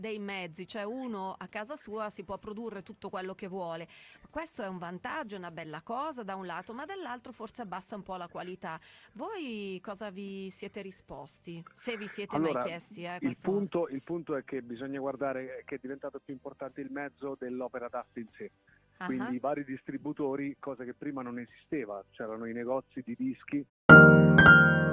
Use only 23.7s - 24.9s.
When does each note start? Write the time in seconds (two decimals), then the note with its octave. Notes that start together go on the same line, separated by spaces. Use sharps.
23.89 F2 D#3 G3 A#3 F6
24.38 G6
24.46 F6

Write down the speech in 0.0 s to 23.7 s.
Dei mezzi, cioè uno a casa sua si può produrre tutto quello che vuole. Questo è un vantaggio, una bella cosa da un lato, ma dall'altro forse abbassa un po' la qualità. Voi cosa vi siete risposti? Se vi siete Allora, mai chiesti, eh, il, punto, il punto è che bisogna guardare che è diventato più importante il mezzo dell'opera d'arte in sé. Ah, quindi i vari distributori, cosa che prima non esisteva, c'erano i negozi di dischi,